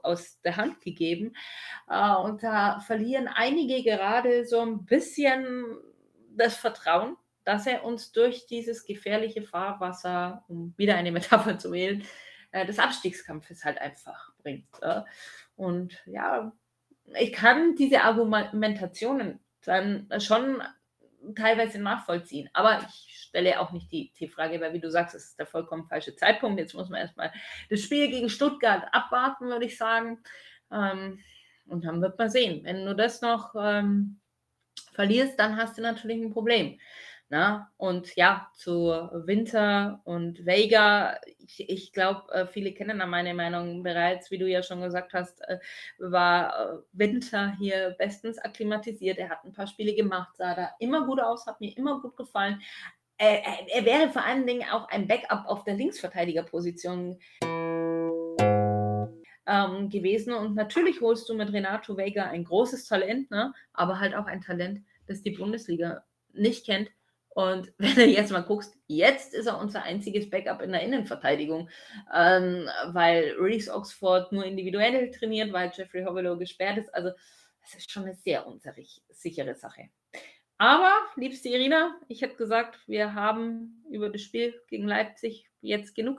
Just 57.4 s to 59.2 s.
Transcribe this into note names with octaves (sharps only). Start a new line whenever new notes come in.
E3
G#2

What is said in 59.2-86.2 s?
ähm, gewesen. Und natürlich holst du mit Renato Vega ein großes Talent, ne? aber halt auch ein Talent, das die Bundesliga nicht kennt und wenn du jetzt mal guckst, jetzt ist er unser einziges Backup in der Innenverteidigung, ähm, weil Reese Oxford nur individuell trainiert, weil Jeffrey Hovelow gesperrt ist. Also das ist schon eine sehr unsichere Sache. Aber, liebste Irina, ich hätte gesagt, wir haben über das Spiel gegen Leipzig jetzt genug